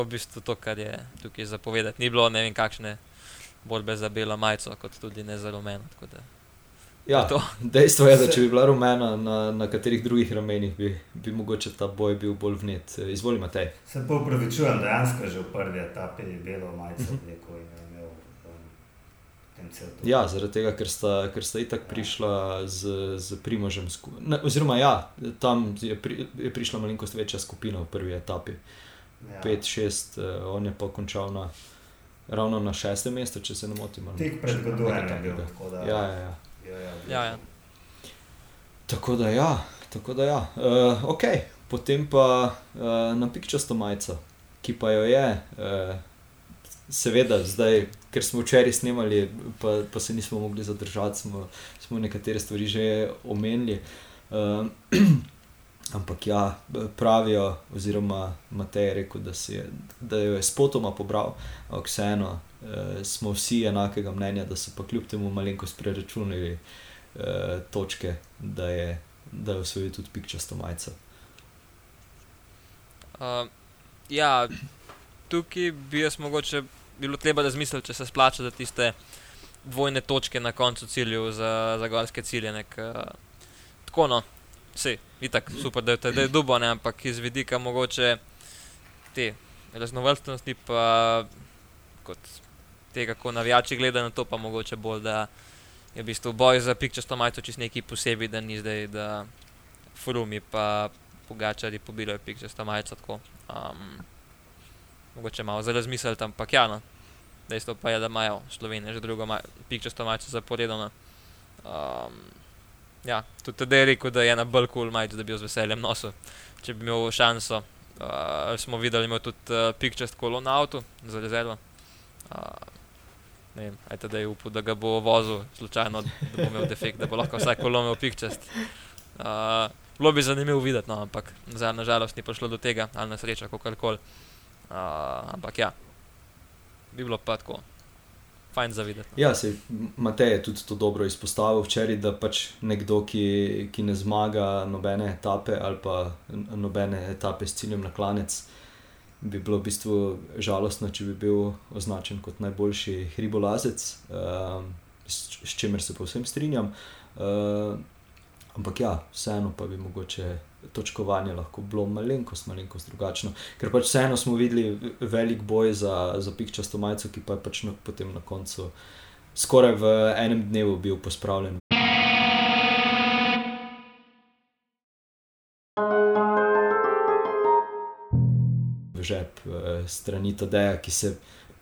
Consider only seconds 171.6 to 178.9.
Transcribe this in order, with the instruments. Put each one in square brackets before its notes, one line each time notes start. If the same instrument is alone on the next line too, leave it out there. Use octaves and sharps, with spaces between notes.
[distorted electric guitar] A#3 B3
[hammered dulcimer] G#3
F#5
G#3
C5
A5
A4
G4
G#4
C6
A#5
[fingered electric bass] B2 E3 G#3 C4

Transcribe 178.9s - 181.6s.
v žep uh, strani Tadeja, ki se